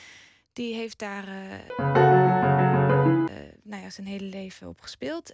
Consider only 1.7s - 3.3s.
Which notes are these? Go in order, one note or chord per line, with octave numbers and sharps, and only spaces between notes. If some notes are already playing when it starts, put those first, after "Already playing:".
Already playing: B4
C#3
C#3 F#4 A4
F#3
F#3
C#3
F#3
C#3
C#3 G#4 B4
E3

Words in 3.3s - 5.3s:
nou ja, zijn hele leven op gespeeld.